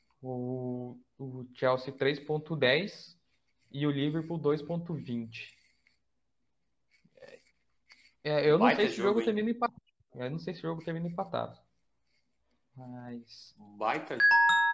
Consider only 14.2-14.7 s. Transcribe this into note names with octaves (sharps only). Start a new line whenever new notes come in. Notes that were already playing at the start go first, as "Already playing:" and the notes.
Already playing: G#6
A#5
E6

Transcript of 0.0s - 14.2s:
o, o Chelsea 3.10 e o Liverpool 2.20. É, eu não Baita sei se o jogo, jogo termina empatado. Eu não sei se o jogo termina empatado. Mas Baita